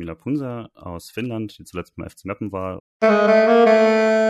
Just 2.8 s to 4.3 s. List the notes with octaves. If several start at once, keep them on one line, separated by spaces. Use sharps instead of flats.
A3
G#3
A3
A#3
A3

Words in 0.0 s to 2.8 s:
Mila Punsa aus Finnland, die zuletzt beim FC Meppen war,